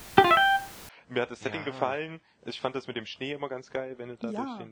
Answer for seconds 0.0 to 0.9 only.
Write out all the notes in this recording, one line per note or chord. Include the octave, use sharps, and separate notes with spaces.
G4
F4
E5
G5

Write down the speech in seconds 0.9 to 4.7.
mir hat das Setting Ja. gefallen. Ich fand das mit dem Schnee immer ganz geil, wenn du da Ja, durch den